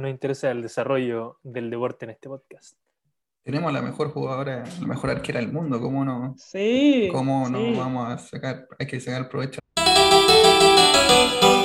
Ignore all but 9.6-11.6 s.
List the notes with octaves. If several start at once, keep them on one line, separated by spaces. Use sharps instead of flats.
E4
F#4
E4 G4
E4 G4
F#4 A4
E4 G4
E4 G4
D4 F#4
C#4 E4
B3 D4
G3 B3